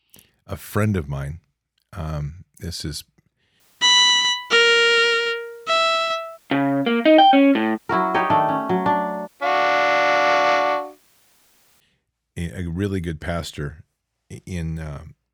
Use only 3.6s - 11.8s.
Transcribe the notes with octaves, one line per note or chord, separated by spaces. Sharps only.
B5
A#4
E5
C#3
A#3
D#4
G5
C#4
A2
F#3 E4 F#4 A#4
D#4 G4 C#5 D#5
D#3 A3 D4
C#4
F#3
D4
D4 F#4 F5